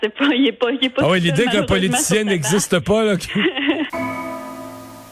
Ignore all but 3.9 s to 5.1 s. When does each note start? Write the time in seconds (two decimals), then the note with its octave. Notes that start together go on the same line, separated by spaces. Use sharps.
3.93 A1 F2 E5 B5 C#7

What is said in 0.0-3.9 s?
C'est pas, il est pas, il est pas. Ah oui, l'idée qu'un politicien n'existe pas là.